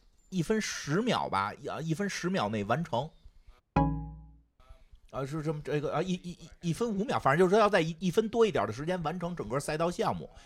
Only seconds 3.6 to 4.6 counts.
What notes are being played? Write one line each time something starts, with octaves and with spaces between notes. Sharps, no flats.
A#1 D#3 C#4 G#5 B5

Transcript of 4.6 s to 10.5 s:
啊，是这么这个啊，一一一一分五秒，反正就是说要在一一分多一点的时间完成整个赛道项目，